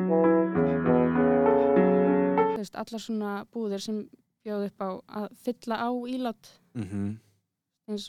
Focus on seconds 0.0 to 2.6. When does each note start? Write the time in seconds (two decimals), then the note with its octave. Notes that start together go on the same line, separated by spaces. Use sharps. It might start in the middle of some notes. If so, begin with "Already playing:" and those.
Already playing: F#3
0.09 E3
0.24 E4
0.55 E2 C#3
0.85 E2 B2
1.15 C#3 B3
1.46 A4
1.76 F#3
2.07 C#4
2.37 A4